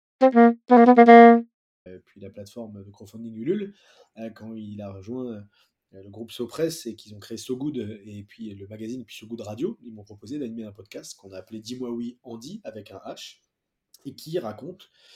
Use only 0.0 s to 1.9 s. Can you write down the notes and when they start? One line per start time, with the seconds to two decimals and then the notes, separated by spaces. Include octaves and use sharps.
0.22 C4
0.35 A#3
0.70 B3
0.77 A#3
0.86 B3
0.97 A#3
1.07 A#3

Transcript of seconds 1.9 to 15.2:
puis la plateforme de crowdfunding Ulule, quand il a rejoint le groupe SoPress et qu'ils ont créé So Good et puis le magazine puis So Good Radio, ils m'ont proposé d'animer un podcast qu'on a appelé Dis-moi oui Andy avec un H et qui raconte,